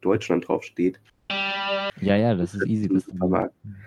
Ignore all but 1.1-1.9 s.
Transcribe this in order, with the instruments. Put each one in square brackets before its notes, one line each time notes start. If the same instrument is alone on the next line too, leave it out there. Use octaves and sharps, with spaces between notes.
[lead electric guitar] G3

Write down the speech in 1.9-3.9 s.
Ja, ja, das ist easy. Das Supermarkt.